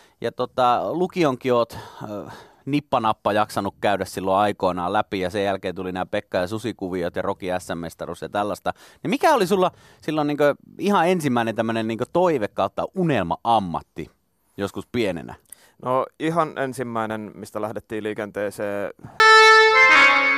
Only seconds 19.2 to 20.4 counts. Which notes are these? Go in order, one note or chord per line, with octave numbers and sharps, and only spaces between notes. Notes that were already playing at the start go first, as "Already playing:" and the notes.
Already playing: A4
C5
D#4
C#4